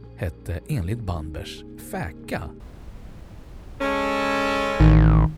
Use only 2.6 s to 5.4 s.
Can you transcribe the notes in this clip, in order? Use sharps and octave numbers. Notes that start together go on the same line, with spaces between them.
G#3 C#4 A4
A1 D#3